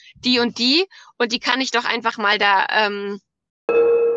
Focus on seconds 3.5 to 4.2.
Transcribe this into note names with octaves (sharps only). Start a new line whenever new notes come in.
A#4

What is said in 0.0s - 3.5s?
die und die und die kann ich doch einfach mal da ähm,